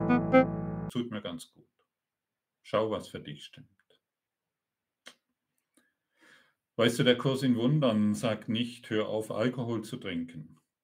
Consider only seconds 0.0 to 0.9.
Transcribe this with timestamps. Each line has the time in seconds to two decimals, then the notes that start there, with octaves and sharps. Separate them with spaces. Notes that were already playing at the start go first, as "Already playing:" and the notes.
Already playing: B1 A2 E3
0.09 B3
0.34 C4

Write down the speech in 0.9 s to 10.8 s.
tut mir ganz gut. Schau, was für dich stimmt. Weißt du, der Kurs in Wundern sagt nicht, hör auf, Alkohol zu trinken.